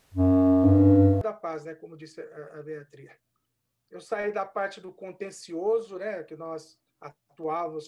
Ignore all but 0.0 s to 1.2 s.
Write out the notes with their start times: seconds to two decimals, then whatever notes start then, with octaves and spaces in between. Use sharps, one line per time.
0.14 F#2
0.64 G2